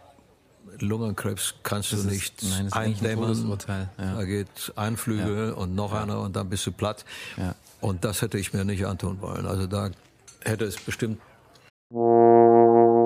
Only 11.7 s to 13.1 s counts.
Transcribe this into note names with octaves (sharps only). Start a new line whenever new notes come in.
A#2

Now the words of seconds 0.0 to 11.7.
Lungenkrebs kannst das du nicht ist, nein, eindämmen. Ein ja. Da geht ein Flügel ja. und noch ja. einer und dann bist du platt. Und das hätte ich mir nicht antun wollen. Also da hätte es bestimmt